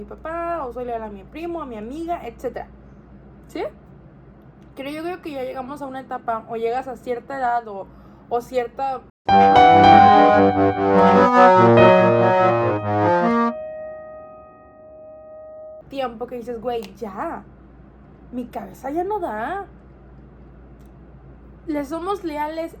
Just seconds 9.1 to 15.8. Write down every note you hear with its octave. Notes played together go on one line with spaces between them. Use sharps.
G2 G5
E3
F#5
G2
G5
G#3
G2
G2
G2
G2
F#3
B3
F#3
A#2
F#3 D#5
A#2
F#3
A#2
G#2
G#2
F3
A#3